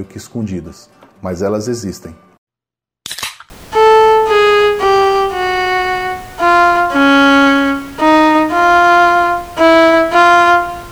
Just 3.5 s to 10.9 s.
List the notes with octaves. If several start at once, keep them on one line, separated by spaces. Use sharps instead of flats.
A4
G#4
G4
F#4
F4
C#4
D#4
F4
E4
F4